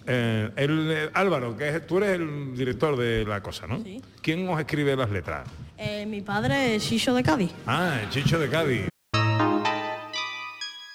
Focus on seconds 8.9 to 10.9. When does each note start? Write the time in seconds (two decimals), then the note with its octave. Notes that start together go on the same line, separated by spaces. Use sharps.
9.14 A2 C#5 D#5 A#5 E6
9.39 G#3 D#4 F4 G4
9.65 A4 D#5 G5 A5 B5
10.13 B5 D6 D#6
10.61 G#6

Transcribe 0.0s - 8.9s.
eh, el, eh, Álvaro, que es- tú eres el director de la cosa, ¿no? ¿Quién os escribe las letras? Eh, mi padre es Chicho de Cádiz. Ah, el Chicho de Cádiz.